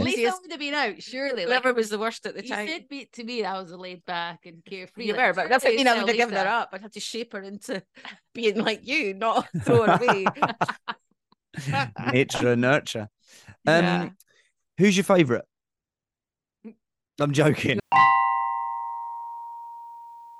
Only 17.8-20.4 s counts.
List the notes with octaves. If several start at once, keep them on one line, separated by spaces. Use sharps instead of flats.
G5 A#5 C6 B6